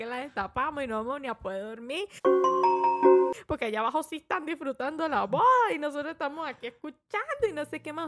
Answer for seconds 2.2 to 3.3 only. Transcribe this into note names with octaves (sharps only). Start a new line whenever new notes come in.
C#4 F#4 C5 C#6
C6
A#5
A#5
C#4 F#4 C5 A#5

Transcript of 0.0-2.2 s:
que la destapamos y no vamos ni a poder dormir.